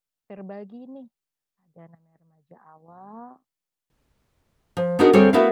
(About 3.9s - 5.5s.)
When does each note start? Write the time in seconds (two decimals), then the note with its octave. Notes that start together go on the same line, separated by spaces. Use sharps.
4.77 F3
4.99 B3 D4 D#4 F#4 G#4 A#4
5.13 D2 G3 C4 G#4 A4 C#5
5.33 A3 B3 E4 F#4 A#4 F5